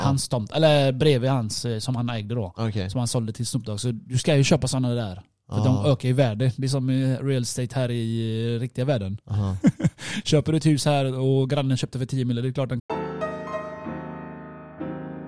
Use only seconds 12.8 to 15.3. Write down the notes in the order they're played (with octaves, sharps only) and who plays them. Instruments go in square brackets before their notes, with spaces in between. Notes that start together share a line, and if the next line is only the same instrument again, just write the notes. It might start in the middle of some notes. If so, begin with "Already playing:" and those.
[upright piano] D#2 D#3 F#3 C4 A4 A5
D#5 D#6
C6
D#5 D#6
D#2 D#3 F#3 C4
D#2 D#3 F#3 C4